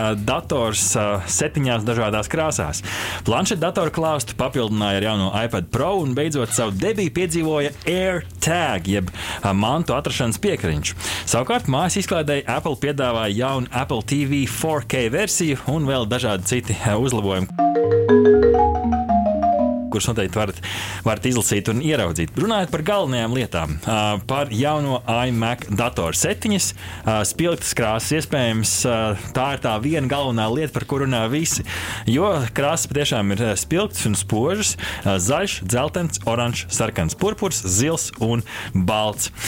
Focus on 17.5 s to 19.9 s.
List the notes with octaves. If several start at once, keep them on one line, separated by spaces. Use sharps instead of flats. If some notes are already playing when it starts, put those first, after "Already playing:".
Already playing: F3
D4 F5
A#4
G#2
A#4
B3 G#4
G#4
D2
A#4
F#5
D#2 G#5
F#5
A#3
F#5
G#3 F5
D#5
D4
F5
D5
B3 D#5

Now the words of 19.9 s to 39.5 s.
kurus noteikti varat, varat izlasīt un ieraudzīt. Runājot par galvenajām lietām, par jauno iMac datoru setiņas, spilgtas krāsas iespējams tā ir tā viena galvenā lieta, par kuru runā visi. Jo krāsas patiešām ir spilgtas un spožas- zaļš, dzeltens, oranžs, sarkans, purpurs, zils un balts.